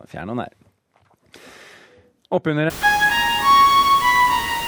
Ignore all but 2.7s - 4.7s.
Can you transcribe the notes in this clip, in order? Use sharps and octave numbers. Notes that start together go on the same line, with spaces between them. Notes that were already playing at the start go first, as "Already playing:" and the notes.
G#5
A#5
C#6
B5
A#5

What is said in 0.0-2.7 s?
fjern og nær. Oppunder